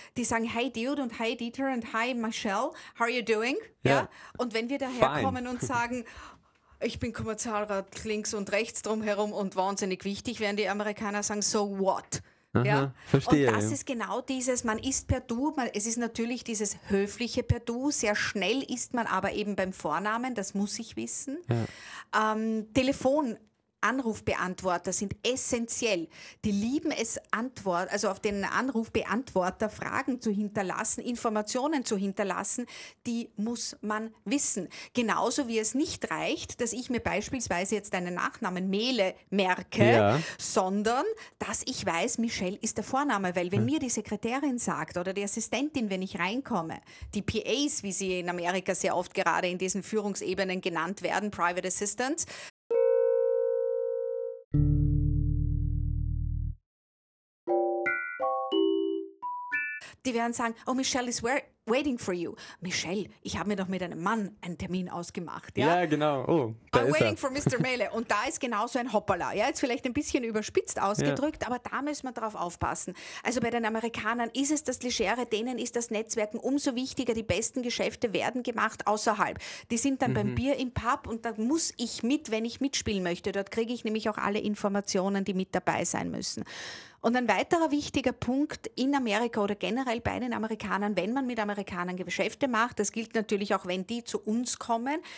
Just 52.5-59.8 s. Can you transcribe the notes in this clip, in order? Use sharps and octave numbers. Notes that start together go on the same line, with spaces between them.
A#4 C5
D#1 D3
F4 B4 C#5 D5 G5
F6 F#6 B6 C7 D7
C5 E5 G5 C#6
E4 G4 F#7
B5
F#6 A6 D7 E7